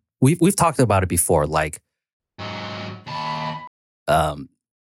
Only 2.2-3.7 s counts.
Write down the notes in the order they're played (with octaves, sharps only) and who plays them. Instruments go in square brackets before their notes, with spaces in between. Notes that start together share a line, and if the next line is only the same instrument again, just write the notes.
[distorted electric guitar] G#2 F#3
[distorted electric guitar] D#2 A5 [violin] B5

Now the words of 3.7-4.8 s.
um